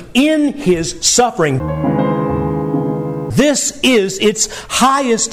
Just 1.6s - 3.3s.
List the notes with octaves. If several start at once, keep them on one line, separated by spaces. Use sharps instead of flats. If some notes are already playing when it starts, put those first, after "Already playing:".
Already playing: D#2 C5
C#5
C#3 E3 G#3
C5
D#2
C#3 E3 G#3